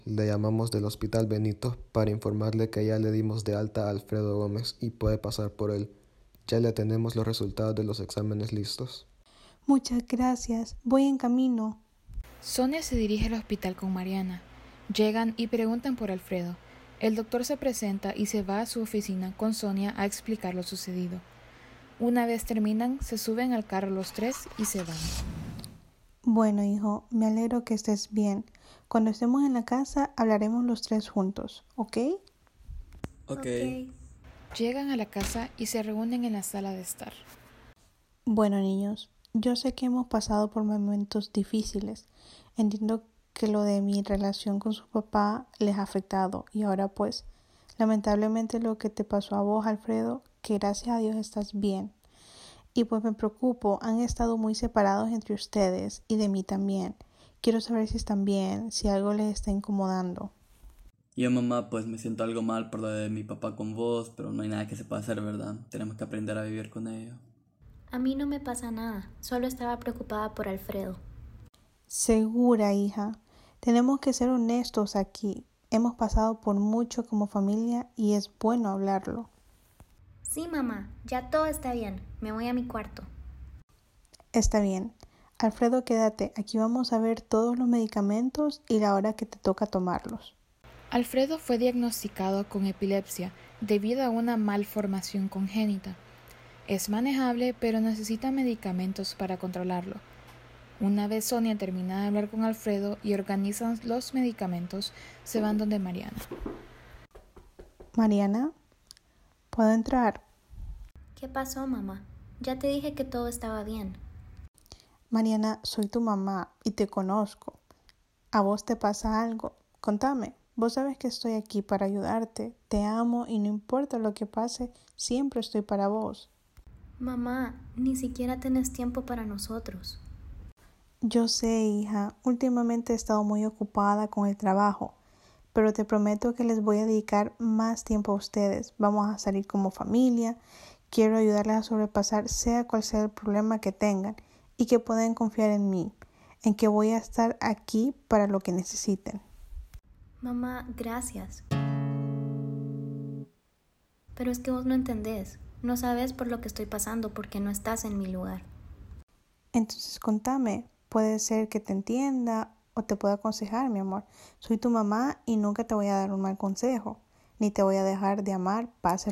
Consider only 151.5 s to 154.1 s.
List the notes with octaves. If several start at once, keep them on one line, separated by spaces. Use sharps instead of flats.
C#3 A3